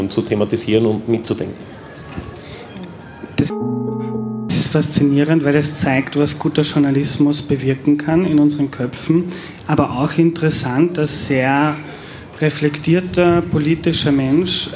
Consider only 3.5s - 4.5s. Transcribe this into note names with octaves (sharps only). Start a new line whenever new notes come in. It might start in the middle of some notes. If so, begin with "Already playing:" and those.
Already playing: A3 G#4
B2
A3
A3